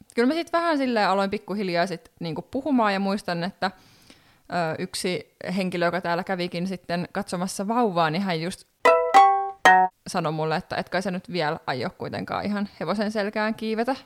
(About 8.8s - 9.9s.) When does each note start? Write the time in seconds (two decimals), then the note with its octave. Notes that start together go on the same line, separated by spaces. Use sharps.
8.85 B4 E5
9.14 G4 C#6
9.65 F#3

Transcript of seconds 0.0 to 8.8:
kyllä mä sitten vähän silleen aloin pikkuhiljaa sit niinku puhumaan ja muistan, että ö, yksi henkilö, joka täällä kävikin sitten katsomassa vauvaa, niin hän just